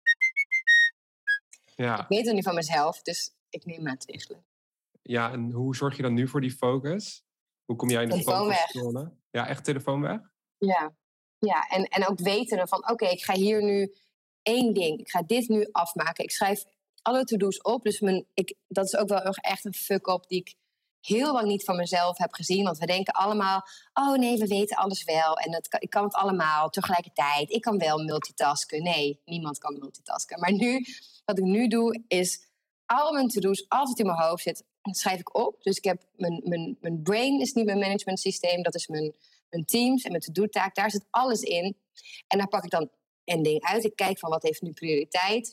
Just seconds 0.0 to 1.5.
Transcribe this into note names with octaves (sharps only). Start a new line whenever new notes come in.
A#6
C7
C#7
C7
A#6
G#6